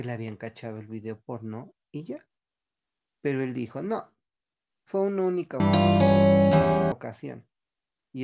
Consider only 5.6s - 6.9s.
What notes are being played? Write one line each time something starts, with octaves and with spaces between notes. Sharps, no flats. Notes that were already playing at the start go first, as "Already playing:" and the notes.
Already playing: G2 E3 G3
F4
C#4
E2 E3 G3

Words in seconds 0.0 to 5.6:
le habían cachado el video porno y ya. Pero él dijo, no, fue una única